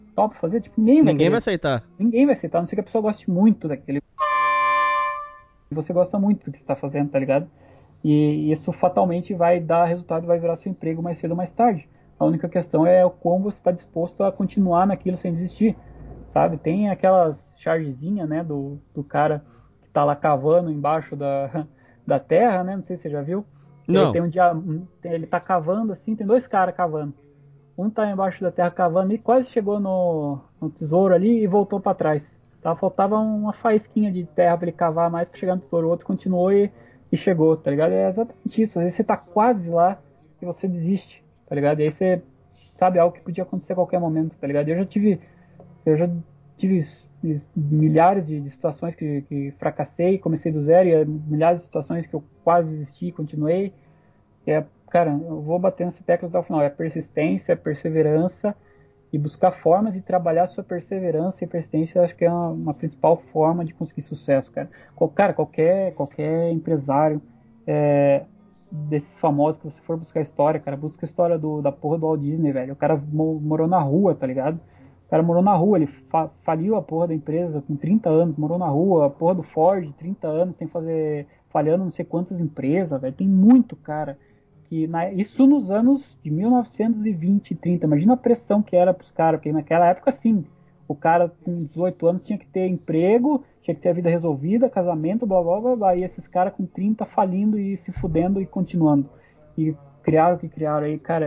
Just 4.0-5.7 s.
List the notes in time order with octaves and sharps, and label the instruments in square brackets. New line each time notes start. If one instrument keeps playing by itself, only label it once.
[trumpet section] D5 C6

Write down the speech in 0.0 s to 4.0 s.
Top fazer? Tipo, ninguém vai Ninguém vai aceitar. Ninguém vai aceitar, a não ser que a pessoa goste muito daquele.